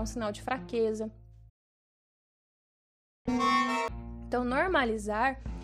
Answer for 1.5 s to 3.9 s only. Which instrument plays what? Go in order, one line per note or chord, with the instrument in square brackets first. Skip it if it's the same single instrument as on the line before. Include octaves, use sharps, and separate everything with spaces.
[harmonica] A#3 [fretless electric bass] B3
[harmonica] C4 C#6
A#4 E5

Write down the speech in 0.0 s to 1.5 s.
é um sinal de fraqueza.